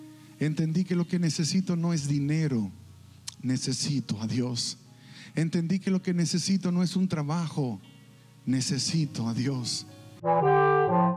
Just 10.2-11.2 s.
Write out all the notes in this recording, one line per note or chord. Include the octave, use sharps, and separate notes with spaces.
A#2 E3
D3 G4
A2 F3